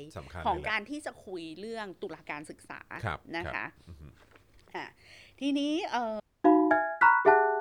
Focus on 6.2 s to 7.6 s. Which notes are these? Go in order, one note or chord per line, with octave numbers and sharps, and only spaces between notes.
D#4 F#4 F5 B5
E5 G#5 F6 G#6
A#5 B5 C#6 F6 F#6 B6
G4 G#4 E5 F#5 A5 F#6